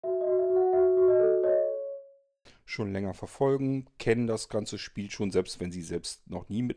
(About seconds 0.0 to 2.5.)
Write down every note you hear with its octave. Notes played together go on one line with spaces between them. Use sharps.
F#4 E5
D#5
F#4
E5
F#4
F#5
F#4 E5
F#4
D#5
A4
C#5 D#5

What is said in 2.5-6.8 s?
schon länger verfolgen, kennen das ganze Spiel schon, selbst wenn sie selbst noch nie mit